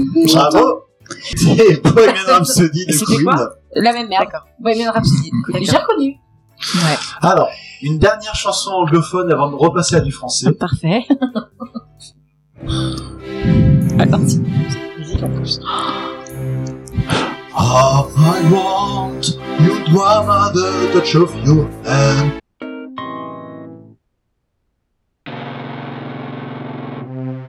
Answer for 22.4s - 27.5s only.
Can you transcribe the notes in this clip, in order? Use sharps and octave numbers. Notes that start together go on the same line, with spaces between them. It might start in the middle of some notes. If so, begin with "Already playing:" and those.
A3 C4 D#4 A#4 C#5
F#2 A2 C3 E3 C#4 D#5 C6 C#6
A#2 C#3
C3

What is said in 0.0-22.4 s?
bravo. C'est Bohemian Rhapsody de Queen. La même merde. Bohemian Rhapsody. J'ai reconnu. Ouais. Alors, une dernière chanson anglophone avant de repasser à du français. Parfait. Attention. All I want, you drama, the touch of your hand.